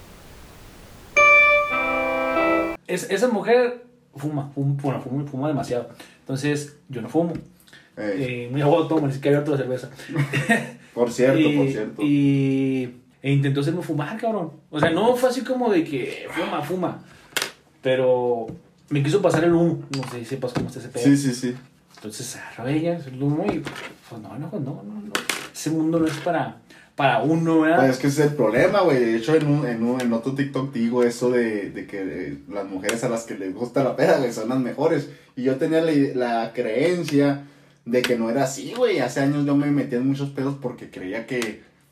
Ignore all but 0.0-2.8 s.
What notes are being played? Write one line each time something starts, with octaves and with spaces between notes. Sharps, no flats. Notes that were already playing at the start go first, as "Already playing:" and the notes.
D5 D7
E3 C4
F2 G3 E4